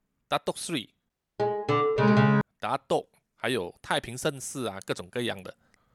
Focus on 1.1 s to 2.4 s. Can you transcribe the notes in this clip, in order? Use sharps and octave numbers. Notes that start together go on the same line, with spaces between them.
G#3
D3
C#3 G#3
C3
C#3